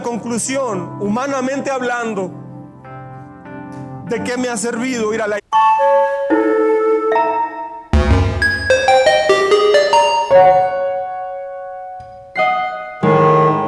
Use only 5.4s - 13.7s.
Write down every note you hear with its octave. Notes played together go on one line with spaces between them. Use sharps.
A5 C#6
C#5
D#4 E4 A4 C5
E5 A#5
D2
F#2
G#6
C5
G5
D#5
G4
G#4
D5
A#5
C#5 F#5
D#5 F#5 C7
A2 D#3 G#3